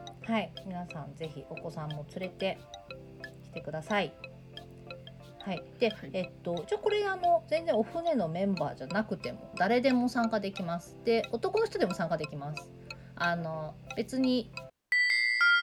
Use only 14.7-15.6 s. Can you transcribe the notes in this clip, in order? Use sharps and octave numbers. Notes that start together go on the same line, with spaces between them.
B6
C7
F6